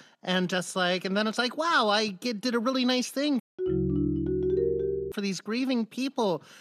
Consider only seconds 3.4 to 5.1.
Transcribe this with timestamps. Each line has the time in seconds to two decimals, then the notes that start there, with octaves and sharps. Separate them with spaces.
3.59 F#4
3.66 D2 C#3 F#3 E4
3.90 D4
3.96 E4
4.16 E4
4.26 F#4
4.43 F#4
4.50 G4
4.57 A#4
4.80 G4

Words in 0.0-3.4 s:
And just like, and then it's like, wow, I get, did a really nice thing